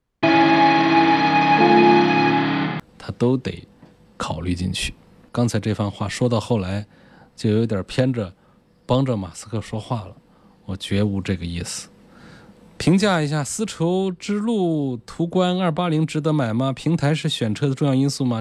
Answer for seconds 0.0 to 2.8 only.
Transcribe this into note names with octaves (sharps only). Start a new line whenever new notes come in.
D#3 C#4 E4 G#5
A3 F4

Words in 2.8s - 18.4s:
他都得考虑进去。刚才这番话说到后来，就有点偏着帮着马斯克说话了，我绝无这个意思。评价一下丝绸之路途观二八零值得买吗？平台是选车的重要因素吗？